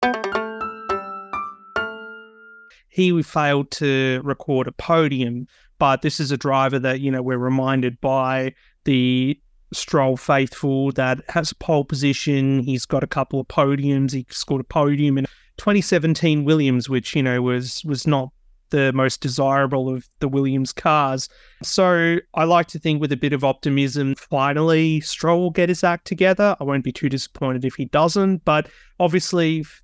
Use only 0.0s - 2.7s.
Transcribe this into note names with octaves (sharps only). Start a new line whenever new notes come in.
B3 G6
A3
G3
A3 F6
E6
G3 E6
D6
A3 F6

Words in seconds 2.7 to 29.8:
he failed to record a podium. But this is a driver that, you know, we're reminded by the Stroll faithful that has a pole position. He's got a couple of podiums. He scored a podium in 2017 Williams, which, you know, was was not the most desirable of the Williams cars. So I like to think with a bit of optimism, finally Stroll will get his act together. I won't be too disappointed if he doesn't, but obviously